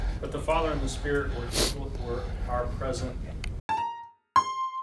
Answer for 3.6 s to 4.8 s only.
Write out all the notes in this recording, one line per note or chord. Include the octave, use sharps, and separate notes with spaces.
A5
A#5
C6